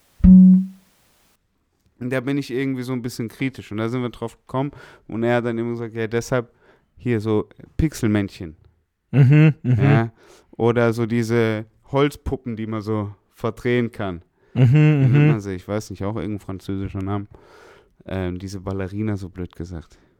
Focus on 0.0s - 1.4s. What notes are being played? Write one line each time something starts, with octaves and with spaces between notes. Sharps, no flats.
F#3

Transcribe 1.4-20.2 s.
Und da bin ich irgendwie so ein bisschen kritisch. Und da sind wir drauf gekommen. Und er hat dann immer gesagt, ja, deshalb hier so Pixelmännchen. Mhm, mhm. Ja? Oder so diese Holzpuppen, die man so verdrehen kann. Mhm, man sie? Ich weiß nicht, auch irgendein französischer Name. Ähm, diese Ballerina, so blöd gesagt.